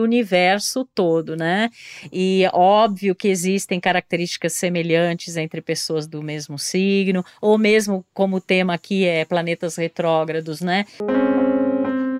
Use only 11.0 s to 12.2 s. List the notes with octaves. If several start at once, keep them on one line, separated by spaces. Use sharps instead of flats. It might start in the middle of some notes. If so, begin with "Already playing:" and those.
Already playing: G#3
C4
C#4
C4
C4